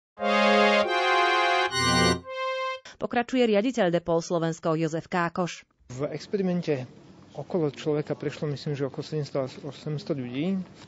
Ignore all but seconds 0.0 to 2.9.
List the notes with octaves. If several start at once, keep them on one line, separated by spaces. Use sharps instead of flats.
G#3 G#4 C5 C#5 D#5 F5
F4 F#4 G#4 C5 G5
F2 B2 G4 C6 F#6 A#6
C5